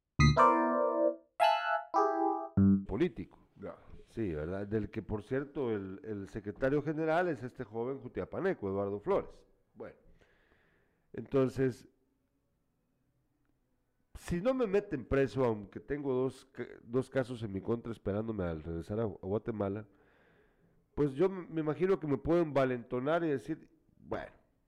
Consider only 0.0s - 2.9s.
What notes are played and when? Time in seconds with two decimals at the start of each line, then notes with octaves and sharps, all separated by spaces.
0.19 D2 A#2 D#6 B6 C7
0.36 B3 E4 A#4 C5 D5
1.40 E5 F5 G#5 A5 E6 F#6
1.94 E4 G4 G#4
2.57 G2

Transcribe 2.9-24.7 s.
político. Ya. Sí, ¿verdad? Del que, por cierto, el, secretario general es este joven jutiapaneco, Eduardo Flores. Bueno, entonces, si no me meten preso, aunque tengo dos, dos casos en mi contra esperándome al regresar a, Guatemala, pues yo me imagino que me pueden valentonar y decir, bueno,